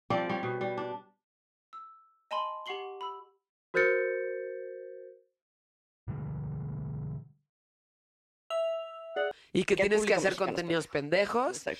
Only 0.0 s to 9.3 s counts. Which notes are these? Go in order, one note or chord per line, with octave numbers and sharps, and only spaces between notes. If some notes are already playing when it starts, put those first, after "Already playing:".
F3 G3 C4 D5
G3 C#5
B2
G3
D4
E6
D#5 G#5 A5 B5 C6 F#7
G4 F#5 C#6 C7 F#7 G7
B5 E6
F#4 A#4 C5 G6 A6 C#7
B2 D3 G3 G#3
E5 E6 F7
G#4 D5 F#5